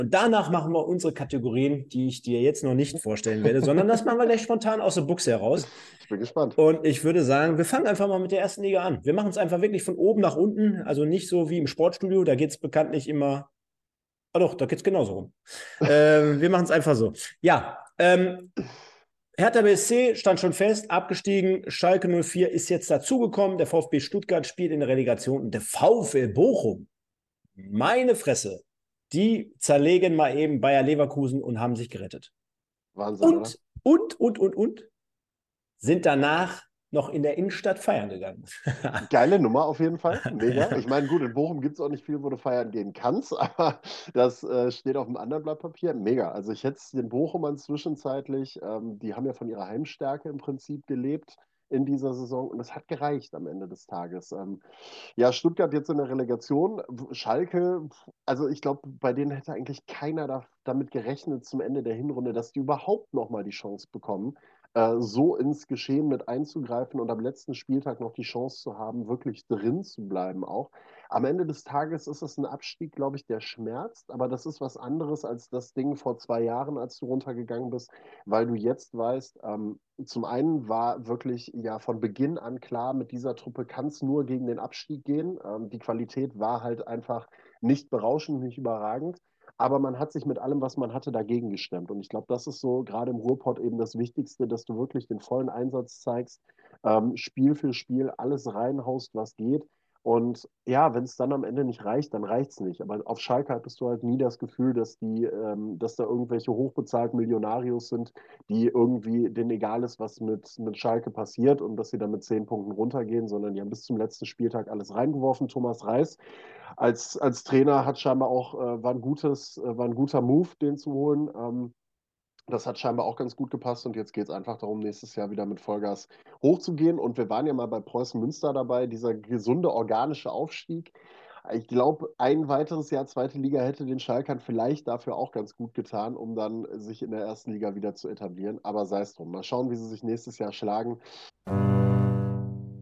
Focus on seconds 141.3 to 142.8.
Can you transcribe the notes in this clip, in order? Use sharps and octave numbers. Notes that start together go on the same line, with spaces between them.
G2 B2